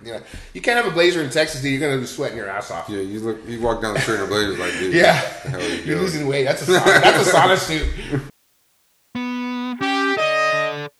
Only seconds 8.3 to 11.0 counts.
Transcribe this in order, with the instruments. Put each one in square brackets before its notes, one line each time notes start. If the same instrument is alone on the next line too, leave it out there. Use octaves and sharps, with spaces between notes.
[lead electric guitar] B3
[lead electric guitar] C#4 [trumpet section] G4
[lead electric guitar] A4 D5 [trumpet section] D#5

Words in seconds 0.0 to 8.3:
You know, you can't have a blazer in Texas. Dude, you're gonna be sweating your ass off. yeah, you look, you walk down the street in a blazer like, dude. Yeah, what the hell are you you're losing weight. That's a sauna, that's a sauna suit.